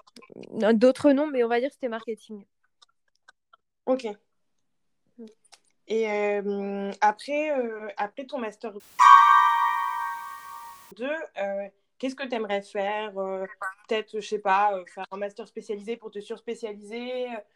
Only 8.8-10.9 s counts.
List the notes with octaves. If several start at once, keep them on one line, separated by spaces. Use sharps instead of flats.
A#5 B5 C#6 D6 G6 A#6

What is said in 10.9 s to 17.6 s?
2, Qu'est-ce que tu aimerais faire euh, Peut-être, je sais pas, euh, faire un master spécialisé pour te surspécialiser,